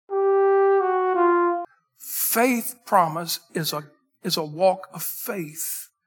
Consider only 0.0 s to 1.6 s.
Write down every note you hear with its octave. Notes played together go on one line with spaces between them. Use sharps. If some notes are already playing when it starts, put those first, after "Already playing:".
G4
F#4
F4